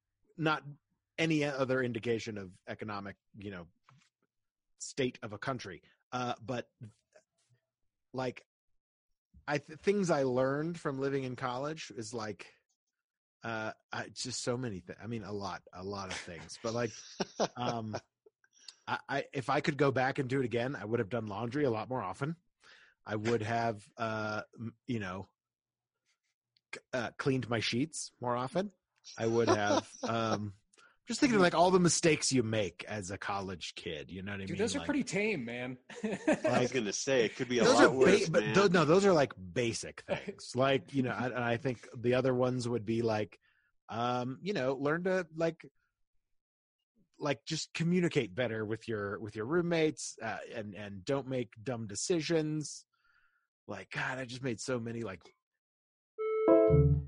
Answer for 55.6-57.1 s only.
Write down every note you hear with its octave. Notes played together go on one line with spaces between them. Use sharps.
A4
E4 C5
D#2 C#3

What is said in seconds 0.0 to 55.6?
not any other indication of economic, you know, state of a country. Uh, but like, I th- things I learned from living in college is like, uh, I, just so many things. I mean, a lot, a lot of things. But like, um, I, I if I could go back and do it again, I would have done laundry a lot more often. I would have, uh, you know, c- uh, cleaned my sheets more often. I would have, um, just thinking of like all the mistakes you make as a college kid. You know what I Dude, mean? those are Like, pretty tame, man. I was going to say, it could be a those lot are, worse, but man. tho- no, those are like basic things. like you know, I, and I think the other ones would be like, um, you know, learn to like, like just communicate better with your with your roommates, uh, and and don't make dumb decisions. Like God, I just made so many like